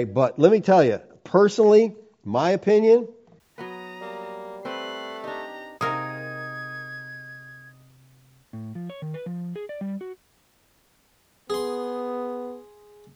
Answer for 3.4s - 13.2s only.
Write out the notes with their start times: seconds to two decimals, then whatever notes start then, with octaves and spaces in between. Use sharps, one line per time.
3.58 F#3 B3 B4 A#5 D#6
4.01 G3 A#3
4.65 A3 C4 B4 F#6 C7
5.24 D4 D#4 G4 A#5
5.81 C3 G#3 A#3 D#4 A#4 D#6 G#6
8.53 A2
8.75 F3
8.90 C#5
9.02 D#3
9.14 B4
9.26 F3
9.56 G#4
9.69 D5
9.81 G3
10.01 F#4
11.50 B3 G#4 C6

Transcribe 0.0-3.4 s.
But let me tell you, personally, my opinion,